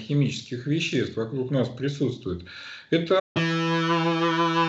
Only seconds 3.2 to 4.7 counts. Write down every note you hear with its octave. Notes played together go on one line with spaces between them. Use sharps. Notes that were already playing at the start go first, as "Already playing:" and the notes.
E3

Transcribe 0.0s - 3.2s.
химических веществ вокруг нас присутствует. Это